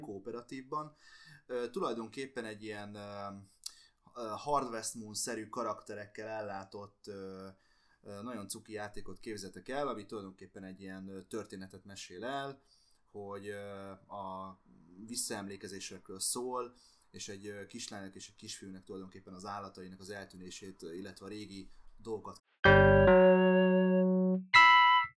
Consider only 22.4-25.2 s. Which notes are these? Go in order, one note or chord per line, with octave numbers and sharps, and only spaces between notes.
G1 G3 C#5 G6
F#3
B5 E6 B6 C7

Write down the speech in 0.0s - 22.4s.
kooperatívban. Ö, tulajdonképpen egy ilyen ö, ö, Harvest Moon-szerű karakterekkel ellátott ö, nagyon cuki játékot képzeltek el, ami tulajdonképpen egy ilyen történetet mesél el, hogy a visszaemlékezésekről szól, és egy kislánynak és egy kisfiúnak tulajdonképpen az állatainak az eltűnését, illetve a régi dolgokat